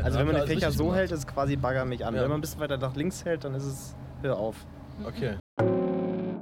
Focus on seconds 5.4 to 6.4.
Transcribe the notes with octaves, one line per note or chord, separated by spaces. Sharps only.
A1 A2 F#3 C4 F#4 C#5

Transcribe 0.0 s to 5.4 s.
Also wenn man den Fächer so hält, ist es quasi bagger mich an. Ja. Wenn man ein bisschen weiter nach links hält, dann ist es hör auf. Okay.